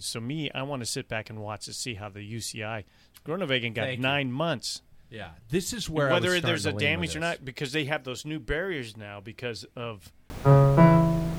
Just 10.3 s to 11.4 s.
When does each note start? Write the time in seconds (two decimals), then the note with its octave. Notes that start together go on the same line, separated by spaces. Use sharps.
10.45 C#3
10.78 E3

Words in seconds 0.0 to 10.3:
So me, I want to sit back and watch to see how the UCI Groenewegen got Thank you. nine months Yeah, this is where I whether there's a damage or not because they have those new barriers now because of